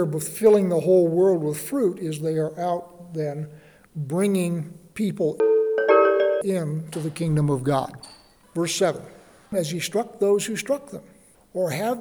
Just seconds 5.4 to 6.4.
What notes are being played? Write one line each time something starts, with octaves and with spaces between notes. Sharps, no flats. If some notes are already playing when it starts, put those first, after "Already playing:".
Already playing: E4 A4 C#5
C#5
E4 G4 A#4 C#5 D5
C#5
D5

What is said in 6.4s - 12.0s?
in to the kingdom of God. Verse 7 As he struck those who struck them, or have